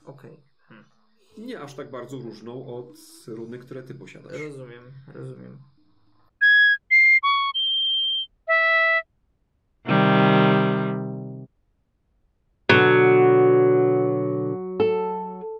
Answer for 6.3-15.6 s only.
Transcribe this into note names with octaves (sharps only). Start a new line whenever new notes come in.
G#6
C7
C#6
G7
E5
C3 D#3 G3
B2 D3 F#3 B3
A4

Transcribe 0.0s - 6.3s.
Okej, Nie aż tak bardzo różną od runy, które ty posiadasz. rozumiem, rozumiem.